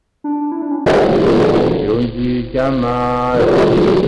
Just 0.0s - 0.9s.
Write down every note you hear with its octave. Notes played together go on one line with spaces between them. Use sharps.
D4
E4
D4
C#4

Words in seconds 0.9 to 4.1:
ယုံကြည်ကျမ်းမာ